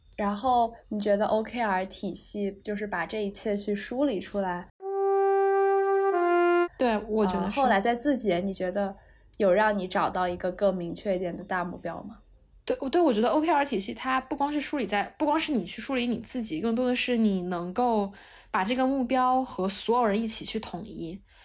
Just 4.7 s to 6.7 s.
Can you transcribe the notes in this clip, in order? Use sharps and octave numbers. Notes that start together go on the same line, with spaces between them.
G4
F4